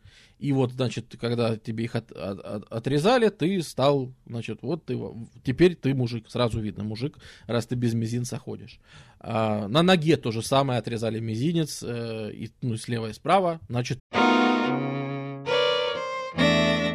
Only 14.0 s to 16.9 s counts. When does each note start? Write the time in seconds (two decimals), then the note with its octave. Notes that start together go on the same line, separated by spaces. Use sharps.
14.13 A3 B3 D#4 F4 F#4 A#4
14.68 C#3
15.46 A#4 B4 C#5 D5
15.95 C5
16.34 E2 E3 A3 D4 E5 A#6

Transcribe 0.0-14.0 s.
И вот, значит, когда тебе их от, от, отрезали, ты стал, значит, вот ты, теперь ты мужик, сразу видно мужик, раз ты без мизинца ходишь. А, на ноге то же самое, отрезали мизинец, э, и, ну, слева и справа, значит,